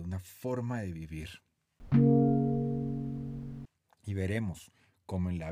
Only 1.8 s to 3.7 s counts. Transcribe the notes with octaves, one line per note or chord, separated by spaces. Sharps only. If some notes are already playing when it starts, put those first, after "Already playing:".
C#3 A#3